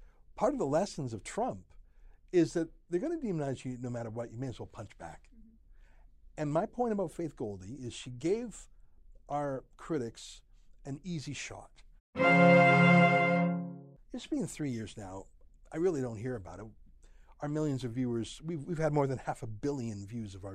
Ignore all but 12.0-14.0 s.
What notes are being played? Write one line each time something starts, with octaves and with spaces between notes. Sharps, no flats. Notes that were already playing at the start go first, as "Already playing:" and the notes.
C#3 F3 C5 F5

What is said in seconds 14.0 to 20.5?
It's been three years now. I really don't hear about it. Our millions of viewers, we've, we've had more than half a billion views of our